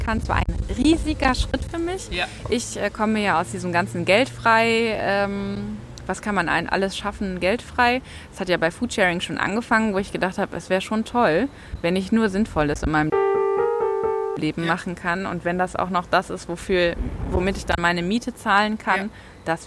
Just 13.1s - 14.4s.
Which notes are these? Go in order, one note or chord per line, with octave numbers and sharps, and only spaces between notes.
G4 A4
G4 A4
G#4 A#4
G4 A4
G4 A4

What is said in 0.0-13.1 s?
kannst, war ein riesiger Schritt für mich. Ja. Ich äh, komme ja aus diesem ganzen Geldfrei. Ähm, was kann man ein, alles schaffen, geldfrei? Das hat ja bei Foodsharing schon angefangen, wo ich gedacht habe, es wäre schon toll, wenn ich nur Sinnvolles in meinem